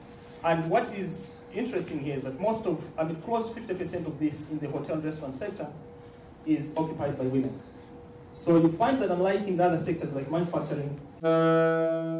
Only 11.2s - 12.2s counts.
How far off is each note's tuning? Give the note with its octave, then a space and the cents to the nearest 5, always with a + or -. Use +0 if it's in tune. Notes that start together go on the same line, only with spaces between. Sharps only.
E3 -15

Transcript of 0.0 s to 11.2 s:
And what is interesting here is that most of, I mean, close to 50% of this in the hotel and restaurant sector is occupied by women. So you find that unlike in other sectors like manufacturing,